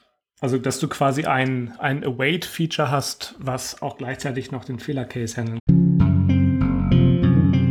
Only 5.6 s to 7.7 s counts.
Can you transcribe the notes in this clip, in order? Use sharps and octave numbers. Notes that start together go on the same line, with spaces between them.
C#3 F3
F#2
C4
F#1
C3 F3
F#2 C3
D#3
C#3
C3 C4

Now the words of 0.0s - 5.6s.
also, dass du quasi ein, ein Await-Feature hast, was auch gleichzeitig noch den Fehler-Case handeln